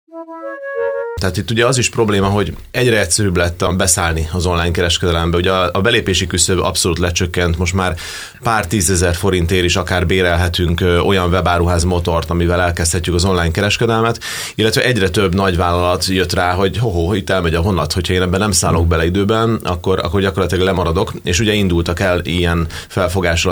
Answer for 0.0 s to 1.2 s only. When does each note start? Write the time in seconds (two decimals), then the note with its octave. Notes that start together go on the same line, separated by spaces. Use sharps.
0.09 E4
0.25 E4
0.42 C#5
0.60 C#5
0.76 A#4
0.92 A#4